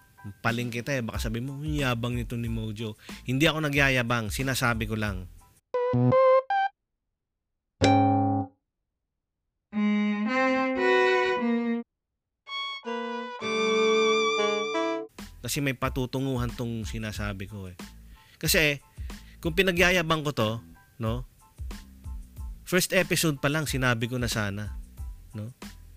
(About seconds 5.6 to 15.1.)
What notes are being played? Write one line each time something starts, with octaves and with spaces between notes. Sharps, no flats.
B4
B2
C5
G5
G#2 C#4 A#4 G5
G#3
C4
F#4 B4
A#3
C#6
A#3 B4
D3 G3 A3 D6
G#3
E4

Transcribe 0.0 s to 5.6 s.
Paling kita eh, baka sabi mo, yabang nito ni Mojo. Hindi ako nagyayabang, sinasabi ko lang.